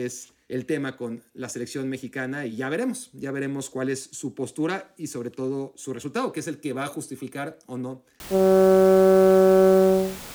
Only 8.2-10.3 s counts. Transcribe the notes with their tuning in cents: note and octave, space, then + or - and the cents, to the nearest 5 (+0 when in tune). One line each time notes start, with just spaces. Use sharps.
F#3 +40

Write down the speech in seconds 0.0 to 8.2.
es el tema con la selección mexicana y ya veremos, ya veremos cuál es su postura y sobre todo su resultado, que es el que va a justificar o no